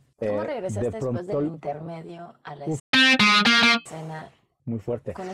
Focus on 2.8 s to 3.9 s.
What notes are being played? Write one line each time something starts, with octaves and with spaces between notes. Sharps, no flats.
C4
G#3
A#3
A#3